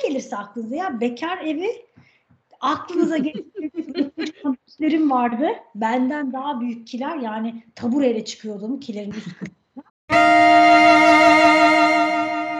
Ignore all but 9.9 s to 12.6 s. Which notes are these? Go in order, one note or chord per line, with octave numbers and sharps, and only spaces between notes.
D#4 F5